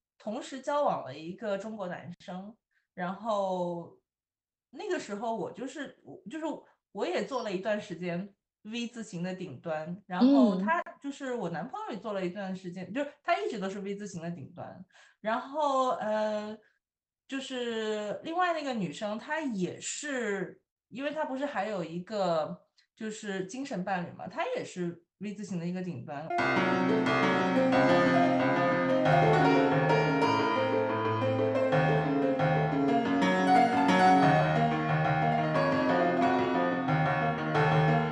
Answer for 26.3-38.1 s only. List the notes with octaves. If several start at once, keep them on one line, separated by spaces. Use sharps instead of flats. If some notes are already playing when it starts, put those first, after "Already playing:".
Already playing: F4
C2
F#3
C3
A3
C2
F#3
C3
C4
C#2
F3
C3
F4
C4 D#4
C#2
F3
C3
C4 D#4
D#2 D#4
F4
A3 A4
F#4
C#3
A#4
C4 A4
D#2
A3 A#4
C#3
A2 A#4
A2
C4
A3
A2
A2
C4
A3
C4 C5
D#2
A3
C#3
C4
D#2
A3
C#3
A#3
F#2
F#3
C#3
F#5
A#3 F5
F#2 A5
F#3
F#5
C#3
D#2 D#5
D#2
A#3
D#3
D#2
D#2
A#3
F5
D#3
D#5
F2 C#5
F2
D#4
F3 F#4
F4
C3
F4
F2 F#4
F2
F3
C3
D#2
D#2
A#3
D#3
D#2 A4
D#2
A#3